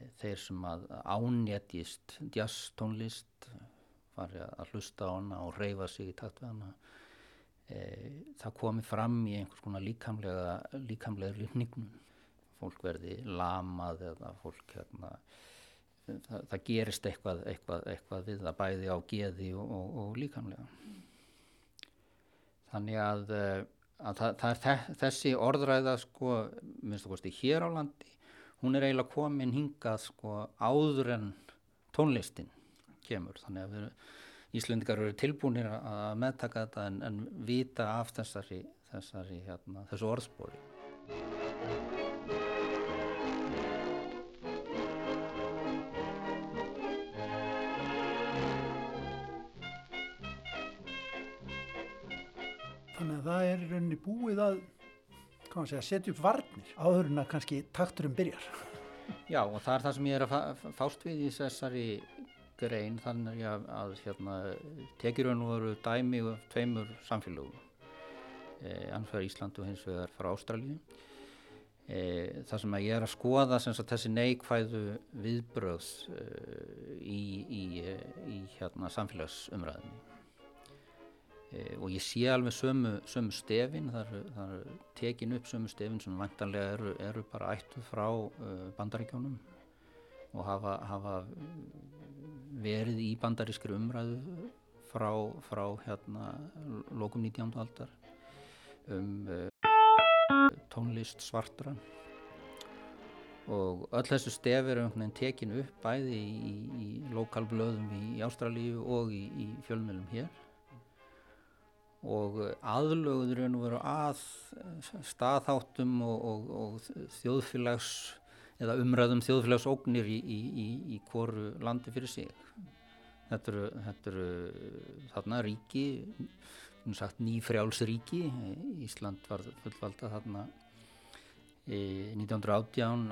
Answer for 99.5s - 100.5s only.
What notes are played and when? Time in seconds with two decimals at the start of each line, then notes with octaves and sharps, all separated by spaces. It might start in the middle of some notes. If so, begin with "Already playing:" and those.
99.65 A4
99.99 E5
100.30 C#4